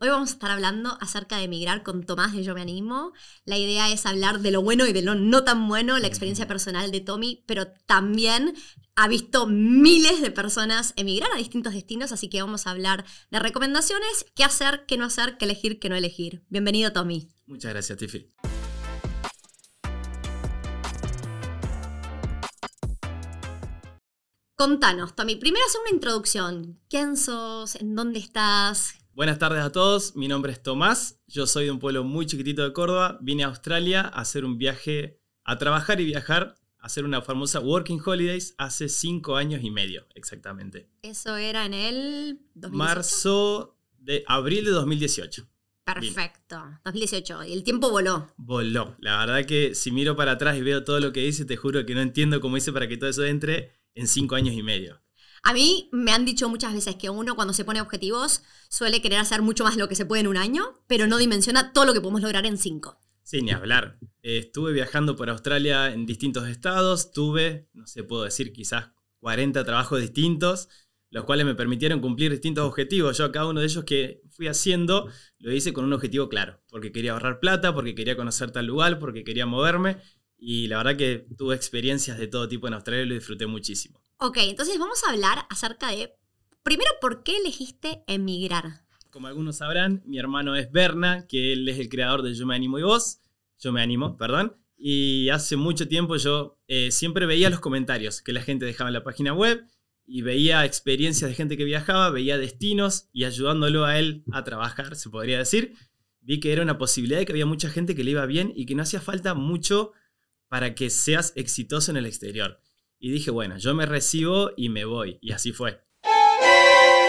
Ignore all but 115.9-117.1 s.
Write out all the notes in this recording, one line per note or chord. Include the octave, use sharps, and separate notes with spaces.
A4 G#5
F4 C5 C#5 G5 B5